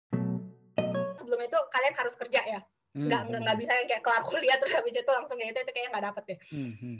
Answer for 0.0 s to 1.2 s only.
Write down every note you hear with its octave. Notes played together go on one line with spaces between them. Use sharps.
B2 F#3 A3
B2 F#3 A3 D#5
C#5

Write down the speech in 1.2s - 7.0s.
sebelum itu kalian harus kerja ya hmm, nggak hmm. nggak bisa yang kayak kelar kuliah terus habis itu langsung kayak itu itu kayaknya nggak dapet deh hmm.